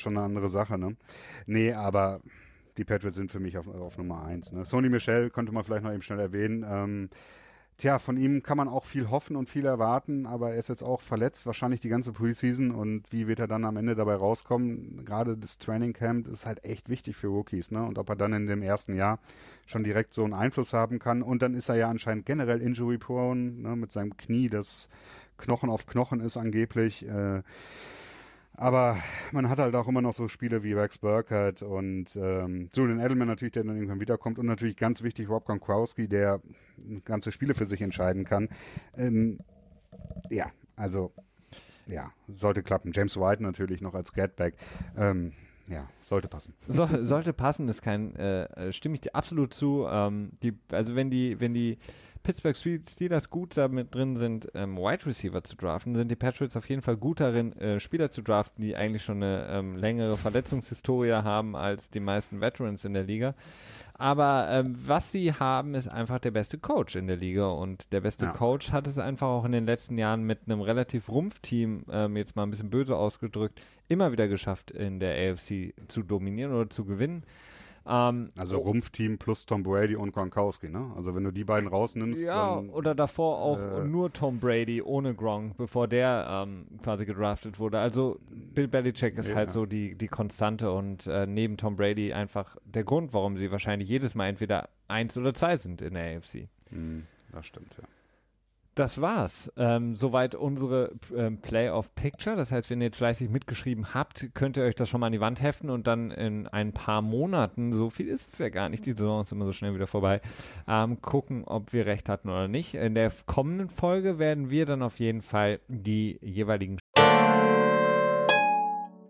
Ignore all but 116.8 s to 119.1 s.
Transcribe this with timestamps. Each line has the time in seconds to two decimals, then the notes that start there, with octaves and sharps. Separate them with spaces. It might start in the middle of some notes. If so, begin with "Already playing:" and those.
116.96 D3 F#3 A3 A#3 D4 C5
118.29 G#5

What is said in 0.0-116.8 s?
schon eine andere Sache, ne? Nee, aber die Patriots sind für mich auf, auf Nummer eins. Ne? Sony Michel könnte man vielleicht noch eben schnell erwähnen. Ähm, tja, von ihm kann man auch viel hoffen und viel erwarten, aber er ist jetzt auch verletzt, wahrscheinlich die ganze Preseason und wie wird er dann am Ende dabei rauskommen? Gerade das Training Camp ist halt echt wichtig für Rookies, ne? Und ob er dann in dem ersten Jahr schon direkt so einen Einfluss haben kann und dann ist er ja anscheinend generell injury prone, ne? Mit seinem Knie, das Knochen auf Knochen ist angeblich. Äh, aber man hat halt auch immer noch so Spiele wie Rex Burkhardt und ähm, Julian Edelman natürlich, der dann irgendwann wiederkommt und natürlich ganz wichtig Rob Gronkowski, der ganze Spiele für sich entscheiden kann. Ähm, ja, also ja, sollte klappen. James White natürlich noch als Gatback. Ähm, ja, sollte passen. So, sollte passen, ist kein, äh, stimme ich dir absolut zu. Ähm, die, also wenn die, wenn die Pittsburgh Steelers gut damit drin sind, ähm, Wide Receiver zu draften, sind die Patriots auf jeden Fall gut darin, äh, Spieler zu draften, die eigentlich schon eine ähm, längere Verletzungshistorie haben als die meisten Veterans in der Liga. Aber ähm, was sie haben, ist einfach der beste Coach in der Liga und der beste ja. Coach hat es einfach auch in den letzten Jahren mit einem relativ Rumpfteam, ähm, jetzt mal ein bisschen böse ausgedrückt, immer wieder geschafft, in der AFC zu dominieren oder zu gewinnen. Ähm, also Rumpfteam plus Tom Brady und Gronkowski, ne? Also wenn du die beiden rausnimmst. Ja, dann, oder davor auch äh, nur Tom Brady ohne Gronk, bevor der ähm, quasi gedraftet wurde. Also Bill Belichick ist ja, halt so die, die Konstante und äh, neben Tom Brady einfach der Grund, warum sie wahrscheinlich jedes Mal entweder eins oder zwei sind in der AFC. Hm, das stimmt, ja. Das war's. Ähm, soweit unsere ähm, Playoff Picture. Das heißt, wenn ihr jetzt fleißig mitgeschrieben habt, könnt ihr euch das schon mal an die Wand heften und dann in ein paar Monaten, so viel ist es ja gar nicht, die Saison ist immer so schnell wieder vorbei, ähm, gucken, ob wir recht hatten oder nicht. In der kommenden Folge werden wir dann auf jeden Fall die jeweiligen